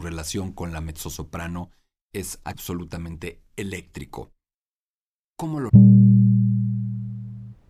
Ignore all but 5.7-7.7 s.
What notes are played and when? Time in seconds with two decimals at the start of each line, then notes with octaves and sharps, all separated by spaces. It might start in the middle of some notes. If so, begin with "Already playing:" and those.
5.73 A#2 G3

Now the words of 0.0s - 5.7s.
relación con la mezzosoprano es absolutamente eléctrico. ¿Cómo lo